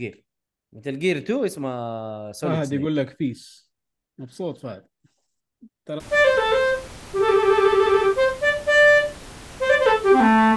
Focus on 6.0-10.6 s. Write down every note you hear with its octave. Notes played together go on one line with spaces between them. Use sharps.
D5
C5
A4
C5
G4
A4
G4
A4
G4
A4
G4
A4
G4
A4
G4
A4
G4
C5
D5
D5
C5
D5
C5
A4
G4
C4
A3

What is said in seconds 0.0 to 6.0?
Gear Metal Gear 2 اسمها Solid فهد يقول لك face مبسوط فهد. ترى